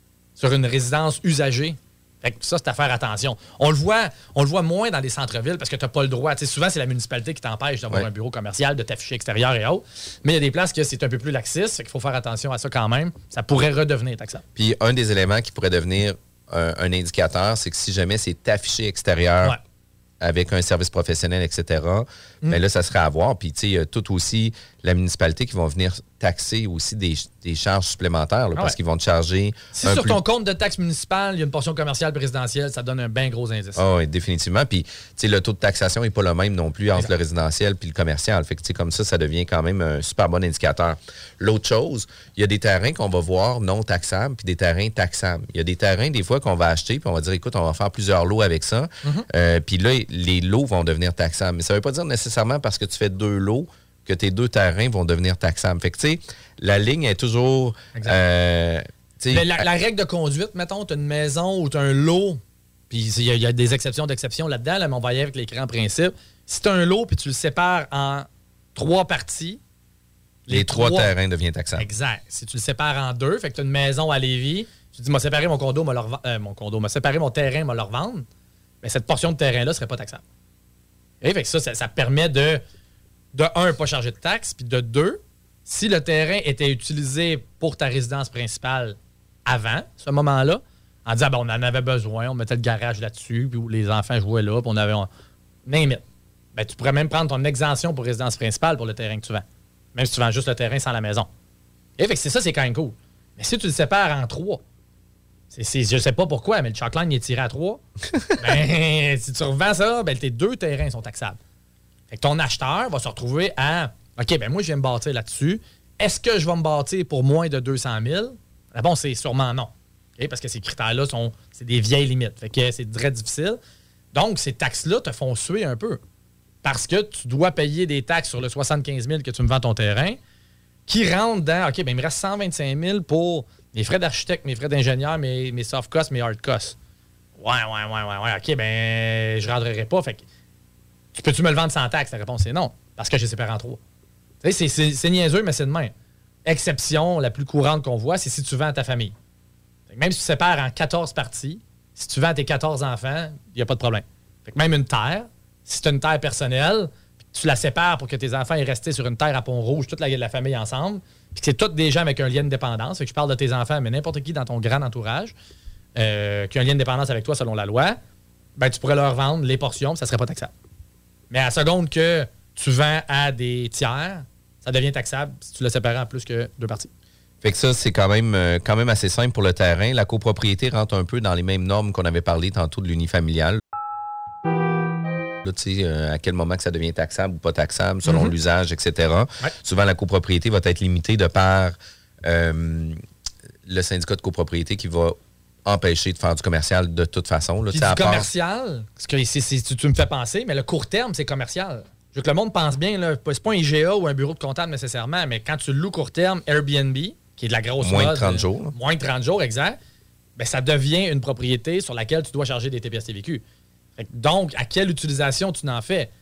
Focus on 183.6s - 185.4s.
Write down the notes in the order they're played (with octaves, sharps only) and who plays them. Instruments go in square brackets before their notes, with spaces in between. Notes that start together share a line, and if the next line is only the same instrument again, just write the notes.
[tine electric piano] G#5 E6
[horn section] A#2 B3 G4 [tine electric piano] E3 E4
[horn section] C5 D#5 G5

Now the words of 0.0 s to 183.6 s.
sur une résidence usagée. Ça, c'est à faire attention. On le voit, on le voit moins dans les centres-villes parce que tu n'as pas le droit. Tu sais, souvent, c'est la municipalité qui t'empêche d'avoir Ouais. un bureau commercial, de t'afficher extérieur et autres. Mais il y a des places que c'est un peu plus laxiste, qu'il faut faire attention à ça quand même. Ça pourrait redevenir taxable. puis un des éléments qui pourrait devenir un, un indicateur, c'est que si jamais c'est affiché extérieur Ouais. avec un service professionnel, etc., Mm. ben là, ça serait à voir. Puis, tu sais, tout aussi la municipalité qui vont venir taxer aussi des, des charges supplémentaires, là, Ah parce qu'ils vont te charger. Si sur plus- ton compte de taxe municipale, il y a une portion commerciale présidentielle, ça donne un bien gros indice. Ah oui, définitivement. Puis, tu sais, le taux de taxation n'est pas le même non plus entre le résidentiel puis le commercial. Fait que, tu sais, comme ça, ça devient quand même un super bon indicateur. L'autre chose, il y a des terrains qu'on va voir non taxables puis des terrains taxables. Il y a des terrains, des fois, qu'on va acheter puis on va dire, écoute, on va faire plusieurs lots avec ça. Euh, puis là, les lots vont devenir taxables. Mais ça ne veut pas dire nécessairement parce que tu fais deux lots que tes deux terrains vont devenir taxables. Fait que, tu sais, la ligne est toujours... Euh, Mais la, la règle de conduite, mettons, tu as une maison ou tu as un lot, puis il y, a- il y a des exceptions d'exceptions là-dedans, là, mais on va y aller avec les grands principes. Si tu as un lot puis tu le sépares en trois parties, les trois terrains deviennent taxables. Exact. Si tu le sépares en deux, fait que tu as une maison à Lévis, tu dis, m'a séparé mon condo, m'a le reven- euh, mon condo, m'a séparé mon terrain, m'a le revendre, mais cette portion de terrain-là serait pas taxable. Et fait que ça, ça, ça permet de, de un, pas charger de taxes, puis de deux, si le terrain était utilisé pour ta résidence principale avant ce moment-là, en disant, ben, on en avait besoin, on mettait le garage là-dessus, puis où les enfants jouaient là, puis on avait. On, name it. Ben, tu pourrais même prendre ton exemption pour résidence principale pour le terrain que tu vends. Même si tu vends juste le terrain sans la maison. Et fait que c'est ça, c'est quand même cool. Mais si tu le sépares en trois, je sais pas pourquoi, mais le chalkline il est tiré à trois. ben, si tu revends ça, ben, tes deux terrains sont taxables. Fait que ton acheteur va se retrouver à OK, ben moi, je viens me bâtir là-dessus. Est-ce que je vais me bâtir pour moins de 200 000? La réponse, c'est sûrement non. Parce que ces critères-là sont c'est des vieilles limites. Fait que c'est très difficile. Donc, ces taxes-là te font suer un peu. Parce que tu dois payer des taxes sur le 75 000 que tu me vends ton terrain qui rentrent dans OK, ben, il me reste 125 000 pour mes frais d'architecte, mes frais d'ingénieur, mes, mes soft costs, mes hard costs. Ouais, ouais, ouais, ouais, ouais. OK, ben, je ne rentrerai pas. Fait tu peux-tu me le vendre sans taxe? La réponse est non. Parce que je sépare en trois. C'est- niaiseux, mais c'est de même. Exception, la plus courante qu'on voit, c'est si tu vends à ta famille. Même si tu sépares en 14 parties, si tu vends à tes 14 enfants, il n'y a pas de problème. Même une terre, si tu as une terre personnelle, tu la sépares pour que tes enfants aient resté sur une terre à Pont-Rouge, toute la, la famille ensemble, puis que c'est tous des gens avec un lien de dépendance, fait que je parle de tes enfants, mais n'importe qui dans ton grand entourage, euh, qui a un lien de dépendance avec toi selon la loi, ben, tu pourrais leur vendre les portions, ça ne serait pas taxable. Mais à la seconde que tu vends à des tiers, ça devient taxable si tu le sépares en plus que deux parties. Fait que ça, c'est quand même, euh, quand même assez simple pour le terrain. La copropriété rentre un peu dans les mêmes normes qu'on avait parlé tantôt de l'unifamilial.